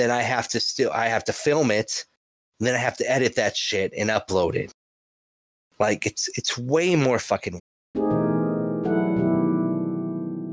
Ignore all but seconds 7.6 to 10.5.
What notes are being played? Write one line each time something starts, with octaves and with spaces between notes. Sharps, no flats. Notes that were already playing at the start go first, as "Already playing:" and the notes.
A3 C4 D#4 G4 G#4
B2 E3 A#4
F#3 G3 E4 A4 F#5
B2 D#3 E4 G4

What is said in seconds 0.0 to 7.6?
then I have to still I have to film it, and then I have to edit that shit and upload it. Like it's it's way more fucking